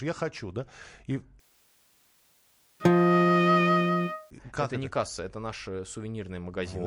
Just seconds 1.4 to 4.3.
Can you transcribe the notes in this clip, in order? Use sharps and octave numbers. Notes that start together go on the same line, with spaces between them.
F3 D#5